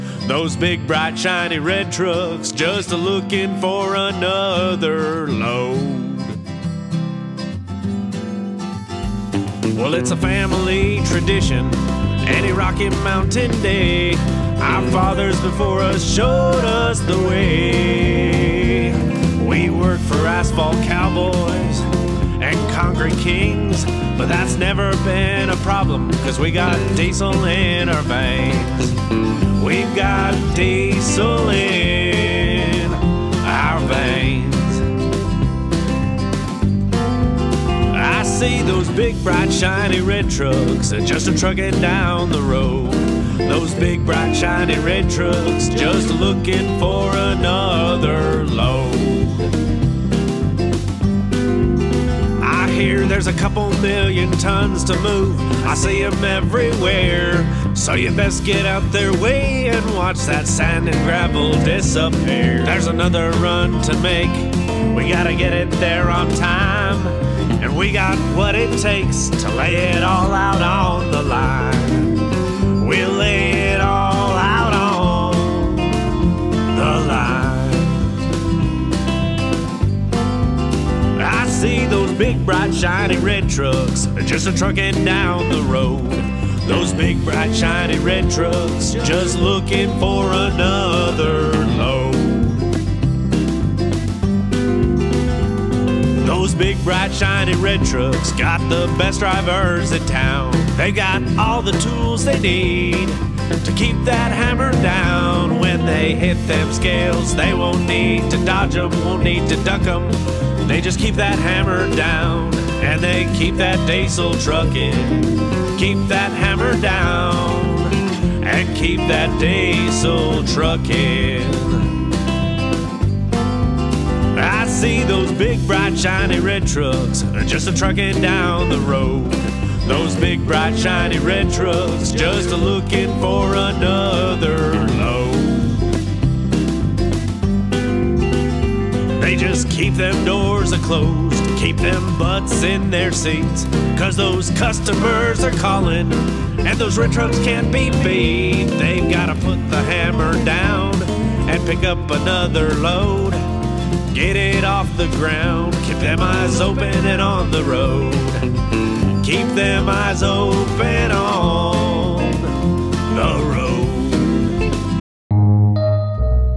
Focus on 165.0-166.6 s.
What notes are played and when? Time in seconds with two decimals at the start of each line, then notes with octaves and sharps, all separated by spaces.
165.31 G#2
165.76 D#5
166.18 B1